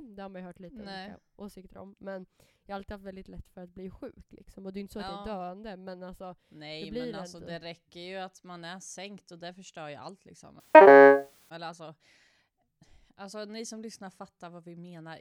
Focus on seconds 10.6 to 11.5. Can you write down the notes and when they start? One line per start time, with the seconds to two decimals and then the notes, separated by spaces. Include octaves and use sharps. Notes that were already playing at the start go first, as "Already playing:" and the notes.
10.75 D#4
10.81 G3
10.87 C#3